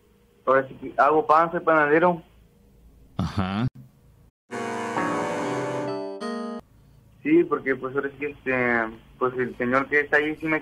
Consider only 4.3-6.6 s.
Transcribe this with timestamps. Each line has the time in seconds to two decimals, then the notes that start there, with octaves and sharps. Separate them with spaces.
4.52 G#2 B2 A#3
4.96 A#1 E2 F#3 D4
5.43 C3
5.88 G3 E5
6.21 G#3 A#3 D#5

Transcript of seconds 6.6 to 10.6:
Sí, porque pues ahora sí que este, pues el señor que está ahí sí me